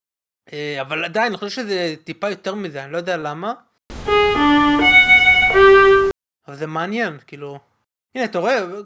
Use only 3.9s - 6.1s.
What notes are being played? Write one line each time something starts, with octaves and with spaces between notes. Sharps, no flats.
G#4
D4
F#5
G4